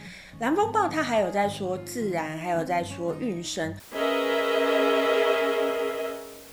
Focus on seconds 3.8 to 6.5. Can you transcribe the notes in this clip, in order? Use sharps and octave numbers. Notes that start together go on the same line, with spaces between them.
C#4 G#4 A#4 B4 D#5 E5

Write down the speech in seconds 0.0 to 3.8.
蓝风暴它还有在说自然，还有在说运生。